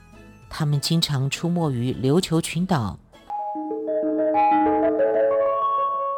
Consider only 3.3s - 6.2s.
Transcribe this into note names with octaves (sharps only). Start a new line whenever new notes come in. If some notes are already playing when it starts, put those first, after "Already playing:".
Already playing: G#5
D#5
D#4
A4
D#5
D#4
D#5
G#5
D#4
A4
E5
C#5
E5
C#6
C#6
C#6
C#5
C#5